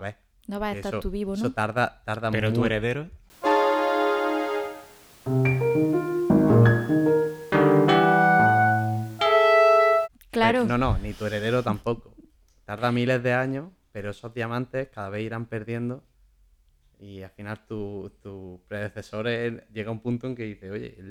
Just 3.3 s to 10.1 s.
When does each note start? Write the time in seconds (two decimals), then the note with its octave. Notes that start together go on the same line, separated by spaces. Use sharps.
3.44 D#4 F4 G#4 C#5 F5 A5
5.26 C3
5.45 D7
5.61 A#4
5.75 D#3
5.93 F4
6.30 G#1
6.50 A#2
6.66 G#6
6.89 D#3
7.06 A#4
7.52 D3 D#3 G3
7.88 E3 G3 G4 F#5
8.39 A2
9.21 G#4 A4 E5